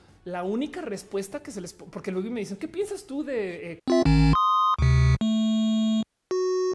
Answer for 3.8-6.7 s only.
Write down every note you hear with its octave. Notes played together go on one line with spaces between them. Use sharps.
C4 F4 E5
A1 D#3 C#4
C6 D#6
D2 C3
A3
F#4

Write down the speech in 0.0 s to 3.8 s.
la única respuesta que se les porque luego me dicen qué piensas tú de eh,